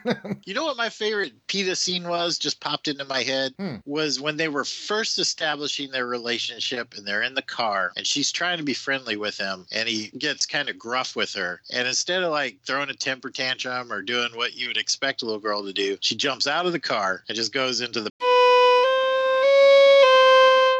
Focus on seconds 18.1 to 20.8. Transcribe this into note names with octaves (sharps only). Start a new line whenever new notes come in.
B4
C5
C#5
C5